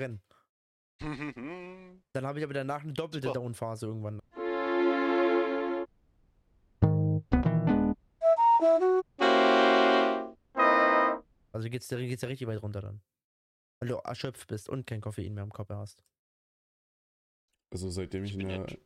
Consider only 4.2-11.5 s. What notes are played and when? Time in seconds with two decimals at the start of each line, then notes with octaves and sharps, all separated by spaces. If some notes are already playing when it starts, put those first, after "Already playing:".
4.37 C#4 F4 A4
6.82 G#2 D#3
7.32 D1 C2 B3
7.44 A#2 D#3 E3
7.67 D#1 G#3 B3 D4
8.22 E5
8.37 A#5
8.61 E4
8.80 F#4
9.21 A#3 C#4 E4 F#4 G4 C5
10.57 A#3 C4 D#4 E4 B4 D#5